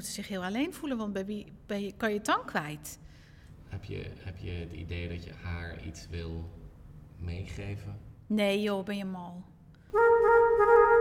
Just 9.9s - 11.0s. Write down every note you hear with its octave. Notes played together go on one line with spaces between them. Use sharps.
G#4
A#4
G#4
A#4
G#4
A#4
G#4
A#4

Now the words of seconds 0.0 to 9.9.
ze zich heel alleen voelen, want bij wie bij je, kan je het dan kwijt? Heb je, heb je het idee dat je haar iets wil meegeven? Nee joh, ben je mal.